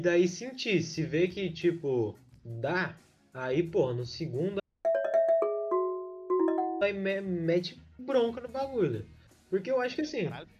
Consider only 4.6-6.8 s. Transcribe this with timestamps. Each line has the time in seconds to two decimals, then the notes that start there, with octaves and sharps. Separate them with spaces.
4.85 E5
4.95 C#5
5.05 D#5
5.14 E5
5.28 E5
5.42 G#4
5.71 F#4
6.30 F#4
6.40 E4
6.48 D#5
6.58 F#5